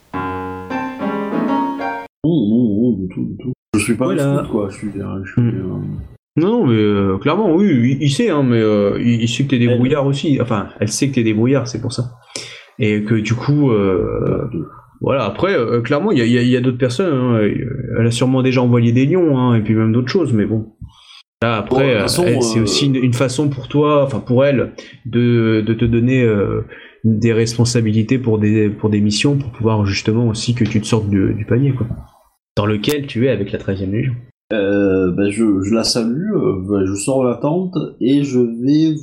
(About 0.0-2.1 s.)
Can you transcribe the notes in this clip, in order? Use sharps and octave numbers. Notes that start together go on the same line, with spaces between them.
F#2
C4 G5 A5
G3 G#3 C#4
F3 G#3 A3 B3 C#4 D#4
C#4 C#5 A#5
A#4 C#5 F5 G5